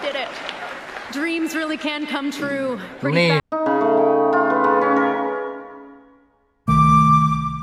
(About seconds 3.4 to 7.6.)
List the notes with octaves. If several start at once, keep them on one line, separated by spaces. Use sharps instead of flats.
D#4
C#3
A3
G5
F4
B4
C#3
C#4
A#4
C2 D#3 A3 D6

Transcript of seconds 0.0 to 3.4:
did it. Dreams really can come true pretty Nee.